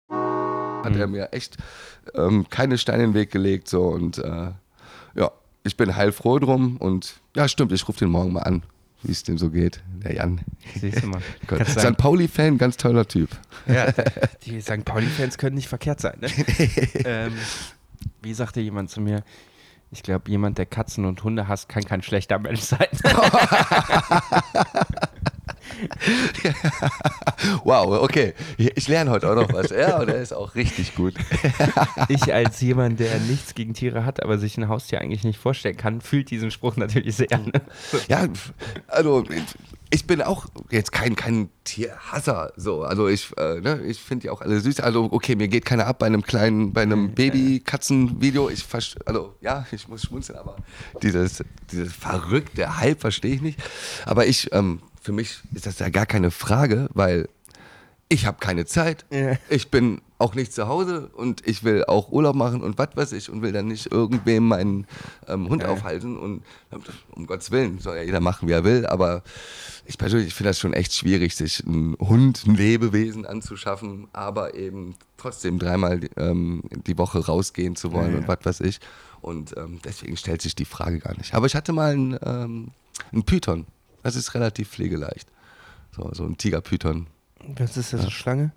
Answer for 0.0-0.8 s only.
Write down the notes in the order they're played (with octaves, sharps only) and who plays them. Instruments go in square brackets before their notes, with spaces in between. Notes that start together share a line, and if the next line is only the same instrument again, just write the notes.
[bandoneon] B2 G#3 D#4 F#4